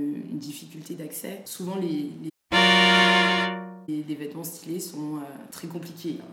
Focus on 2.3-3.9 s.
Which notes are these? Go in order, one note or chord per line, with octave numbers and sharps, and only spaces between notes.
F#3 F4 F#4 A#4 C#5 D5